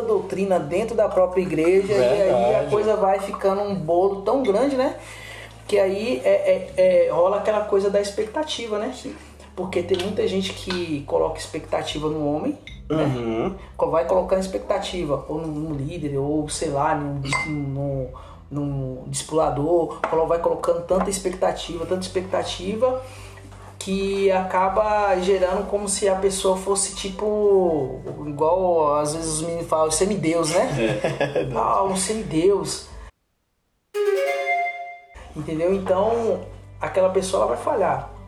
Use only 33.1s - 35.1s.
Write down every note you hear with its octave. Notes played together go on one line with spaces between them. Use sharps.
G#4
G4
C#5
F5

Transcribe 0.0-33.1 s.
doutrina dentro da própria igreja Verdade. e aí a coisa vai ficando um bolo tão grande, né? Que aí é, é, é rola aquela coisa da expectativa, né? Sim. Porque tem muita gente que coloca expectativa no homem, né? Uhum. Vai colocando expectativa, ou no, no líder, ou sei lá, no, no, num dispulador, vai colocando tanta expectativa, tanta expectativa que acaba gerando como se a pessoa fosse tipo igual às vezes os meninos falam semideus, né? É. ah, um semideus,